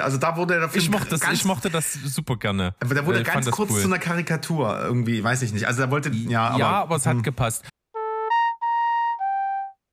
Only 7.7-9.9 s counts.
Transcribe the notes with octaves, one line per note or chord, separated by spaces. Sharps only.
A4
A#5
A#5
G5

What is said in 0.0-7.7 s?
Also da wurde der Film Ich mochte, das, ganz, ich mochte das super gerne. aber der wurde Äh, ich ganz kurz cool. zu einer Karikatur irgendwie, weiß ich nicht. Also da wollte, ja, aber, ja, aber es hat hm. gepasst.